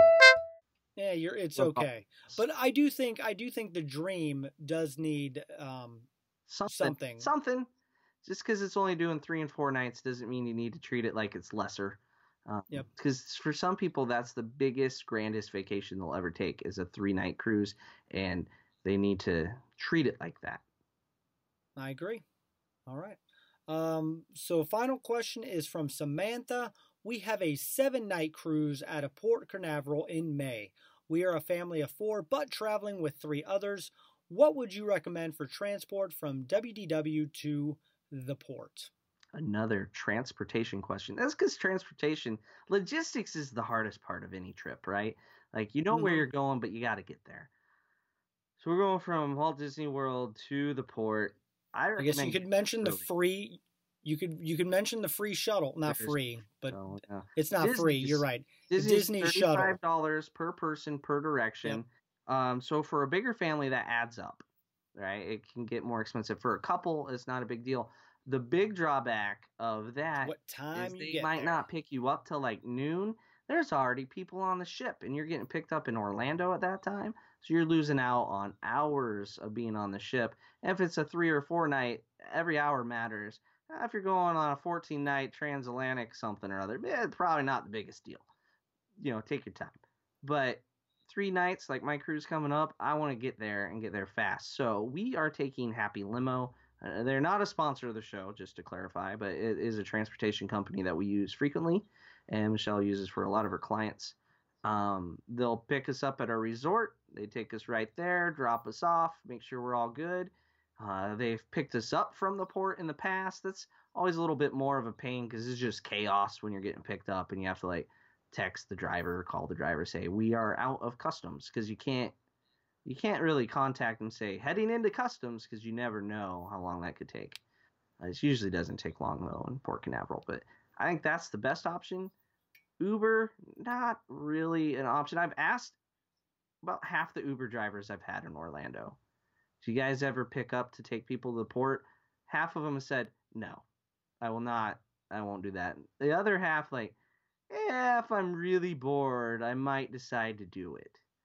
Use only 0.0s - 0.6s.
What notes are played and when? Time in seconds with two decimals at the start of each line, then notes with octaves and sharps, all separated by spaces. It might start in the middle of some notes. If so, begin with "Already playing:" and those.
Already playing: E5
0.21 C5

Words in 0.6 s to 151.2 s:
yeah, you're it's okay. But I do think I do think the dream does need um something. something. Something. Just because it's only doing three and four nights doesn't mean you need to treat it like it's lesser. Um, Yep. Because for some people, that's the biggest, grandest vacation they'll ever take is a three night cruise, and they need to treat it like that. I agree. All right. Um, so, final question is from Samantha. We have a seven night cruise out of Port Canaveral in May. We are a family of four, but traveling with three others. What would you recommend for transport from WDW to the port? Another transportation question. That's because transportation, logistics is the hardest part of any trip, right? Like, you know where Mhm. you're going, but you got to get there. So we're going from Walt Disney World to the port. I, I guess you could mention the free. You could you could mention the free shuttle, not There's- free, but So, yeah. it's not free. You're right. Disney's Disney shuttle. thirty-five dollars per person per direction. Um, so for a bigger family, that adds up, right? It can get more expensive. For a couple, it's not a big deal. The big drawback of that What is time they might there. not pick you up till like noon. There's already people on the ship, and you're getting picked up in Orlando at that time. So you're losing out on hours of being on the ship. And if it's a three or four night, every hour matters. If you're going on a 14 night transatlantic something or other, eh, it's probably not the biggest deal. You know, take your time. But three nights, like my cruise coming up, I want to get there and get there fast. So we are taking Happy Limo. Uh, they're not a sponsor of the show, just to clarify, but it is a transportation company that we use frequently, and Michelle uses for a lot of her clients. Um, they'll pick us up at our resort. They take us right there, drop us off, make sure we're all good. Uh, they've picked us up from the port in the past. That's always a little bit more of a pain because it's just chaos when you're getting picked up and you have to like text the driver, call the driver, say we are out of customs because you can't you can't really contact and say heading into customs because you never know how long that could take. Uh, It usually doesn't take long though in Port Canaveral, but I think that's the best option. Uber, not really an option. I've asked about half the Uber drivers I've had in Orlando. Do you guys ever pick up to take people to the port? Half of them said, no, I will not. I won't do that. The other half, like, yeah, if I'm really bored, I might decide to do it.